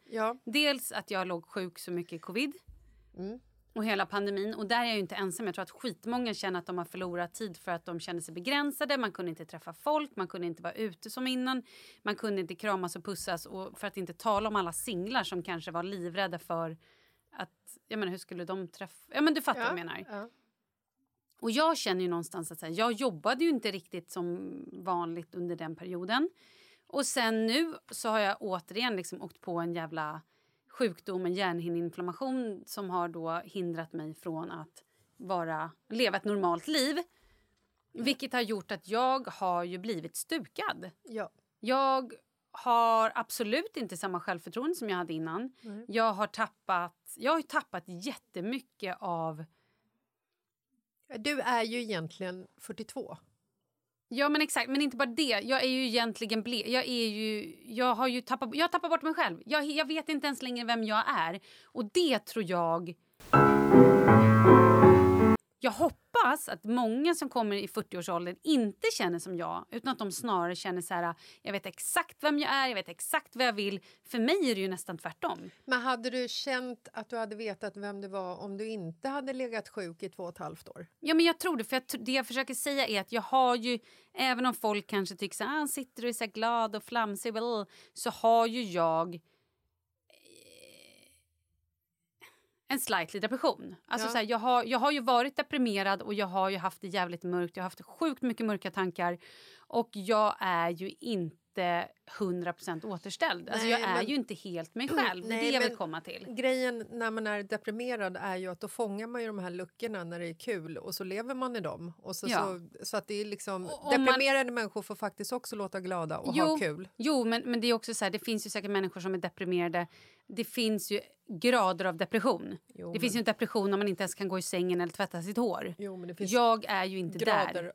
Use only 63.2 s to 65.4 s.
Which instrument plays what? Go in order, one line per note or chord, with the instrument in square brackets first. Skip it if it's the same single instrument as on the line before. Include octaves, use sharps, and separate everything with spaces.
[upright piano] C#2 E6
C3 E3 G3
A2
F#3 A3 C4 E4
F#2
A3